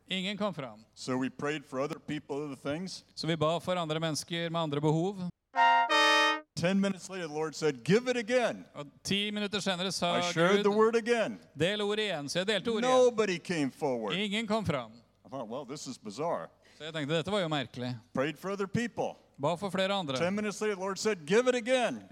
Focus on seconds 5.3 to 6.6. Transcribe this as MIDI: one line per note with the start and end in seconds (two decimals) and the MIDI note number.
5.55 5.83 60
5.55 5.83 77
5.55 5.83 82
5.89 6.33 63
5.89 6.33 69
5.89 6.33 74
5.89 6.33 75